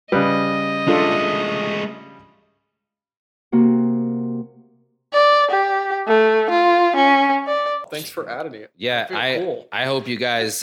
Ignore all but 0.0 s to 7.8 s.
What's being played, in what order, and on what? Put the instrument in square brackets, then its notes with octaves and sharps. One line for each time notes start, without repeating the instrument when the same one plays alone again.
[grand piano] C#3 G3 [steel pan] B4 [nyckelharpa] D#5
[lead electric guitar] G#3 A3 [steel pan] D4 F4 A4
[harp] C3 A#3 F#4
[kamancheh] D5
G4
A3
F4
C#4
D5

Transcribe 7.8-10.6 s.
Thanks for adding it. Yeah, I cool. I hope you guys.